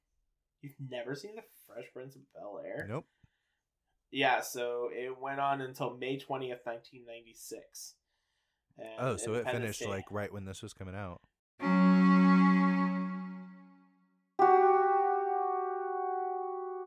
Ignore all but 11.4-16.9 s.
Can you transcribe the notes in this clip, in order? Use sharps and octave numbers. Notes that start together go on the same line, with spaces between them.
F#3 C#4
F#4 G4